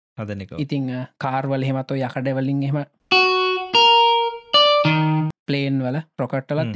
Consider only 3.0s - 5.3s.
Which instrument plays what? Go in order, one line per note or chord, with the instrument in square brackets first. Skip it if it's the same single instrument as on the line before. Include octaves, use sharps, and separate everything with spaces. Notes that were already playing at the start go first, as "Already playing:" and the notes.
[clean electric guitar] F#4
A#4
D5
D#3